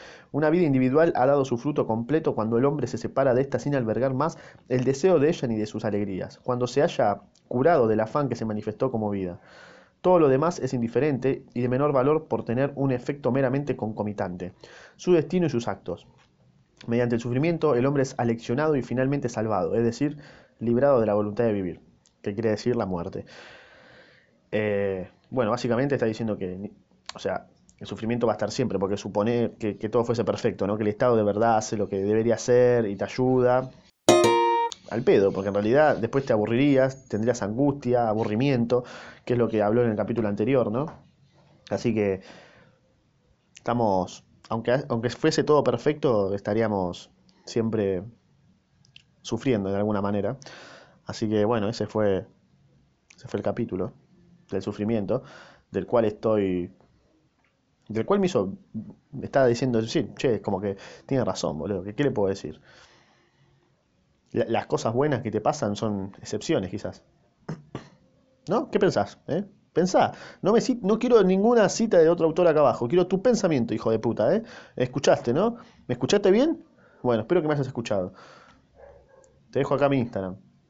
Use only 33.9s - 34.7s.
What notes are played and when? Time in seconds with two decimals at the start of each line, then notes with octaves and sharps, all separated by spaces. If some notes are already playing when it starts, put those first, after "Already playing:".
34.09 F4 D#5
34.24 A#4